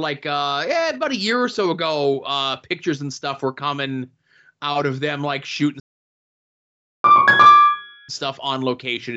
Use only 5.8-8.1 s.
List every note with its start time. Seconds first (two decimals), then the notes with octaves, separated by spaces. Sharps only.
7.04 D6
7.16 C#6
7.28 G#6
7.39 D6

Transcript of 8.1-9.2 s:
stuff on location